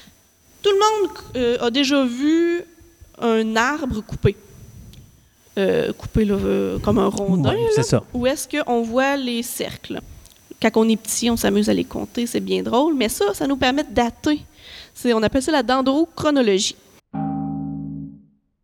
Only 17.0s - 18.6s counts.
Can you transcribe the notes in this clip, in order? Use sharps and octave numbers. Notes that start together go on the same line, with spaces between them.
D#2 G#3 C#4 G5